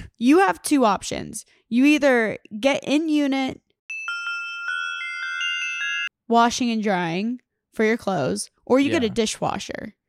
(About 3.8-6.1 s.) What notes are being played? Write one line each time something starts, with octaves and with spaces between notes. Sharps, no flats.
E7
F6
F6
F#6
C7
G6
F7
E7
G#6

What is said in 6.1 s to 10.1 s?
washing and drying for your clothes or you get a dishwasher.